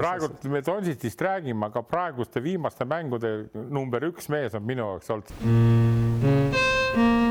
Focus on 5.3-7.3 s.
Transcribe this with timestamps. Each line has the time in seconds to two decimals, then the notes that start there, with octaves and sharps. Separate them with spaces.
5.42 A#2
6.22 C#3
6.55 C5
6.95 A#3